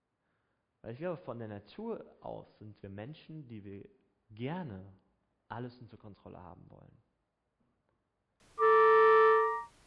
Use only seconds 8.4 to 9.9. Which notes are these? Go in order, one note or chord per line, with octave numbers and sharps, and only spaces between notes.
A4 A#5 D6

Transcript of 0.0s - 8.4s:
Weil ich glaube, von der Natur aus sind wir Menschen, die wir gerne alles unter Kontrolle haben wollen.